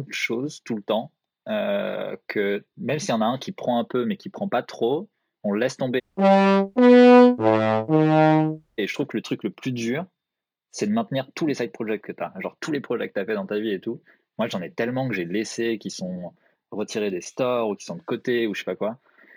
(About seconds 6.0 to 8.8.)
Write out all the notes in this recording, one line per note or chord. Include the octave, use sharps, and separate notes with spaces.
G3
B3
A2
D#3